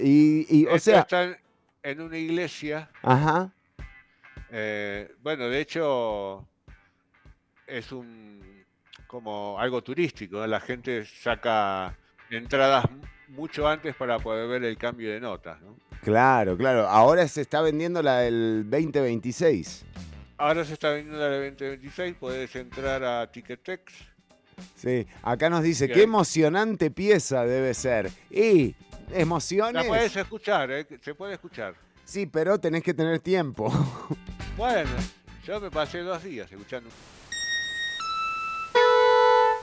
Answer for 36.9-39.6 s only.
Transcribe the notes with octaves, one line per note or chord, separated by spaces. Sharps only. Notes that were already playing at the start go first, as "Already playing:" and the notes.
A#6
E6
A4 B4